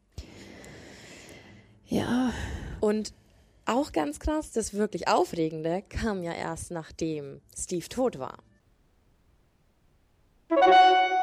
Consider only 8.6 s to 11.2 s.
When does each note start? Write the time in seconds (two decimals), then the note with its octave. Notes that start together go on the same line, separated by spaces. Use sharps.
10.51 E4
10.56 C#5
10.61 F#5
10.66 F#4
10.72 F#5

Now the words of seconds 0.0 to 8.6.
Ja. Und auch ganz krass, das wirklich Aufregende kam ja erst nachdem Steve tot war.